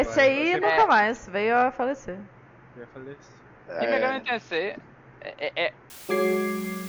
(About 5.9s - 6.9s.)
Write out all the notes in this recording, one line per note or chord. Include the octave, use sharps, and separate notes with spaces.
F#3 G#3 D6 G#6 C7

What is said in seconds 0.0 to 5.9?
Esse aí É. nunca mais veio a falecer. Eu ia falar isso. E Tensei é, é, é